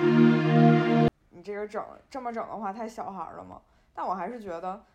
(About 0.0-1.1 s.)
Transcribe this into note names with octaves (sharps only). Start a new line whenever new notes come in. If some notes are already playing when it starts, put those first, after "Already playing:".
Already playing: D#3 A#3 F4